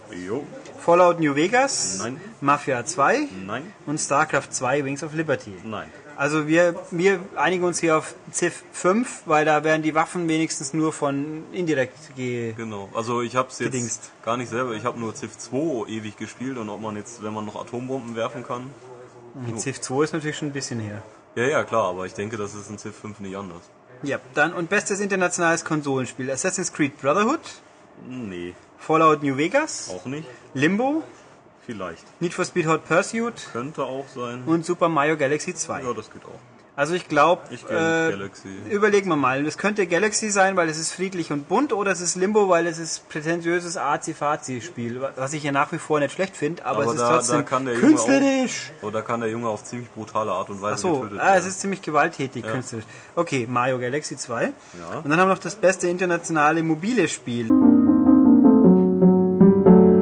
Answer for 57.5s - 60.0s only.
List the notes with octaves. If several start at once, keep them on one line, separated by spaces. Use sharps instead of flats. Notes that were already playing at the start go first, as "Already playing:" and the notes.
Already playing: C4 D#4
A#3 D4
C4 D#4
C4 D#4
A#3 D4
A3 C4
F#3
F#3
G3
F#3 A3